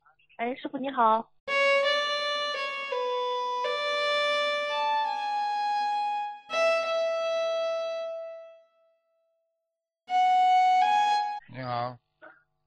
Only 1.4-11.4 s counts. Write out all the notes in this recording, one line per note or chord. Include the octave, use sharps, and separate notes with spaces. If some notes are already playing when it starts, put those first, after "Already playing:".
C#5
D5
C#5
B4
D5
A5
G#5
E5
E5
F#5
G#5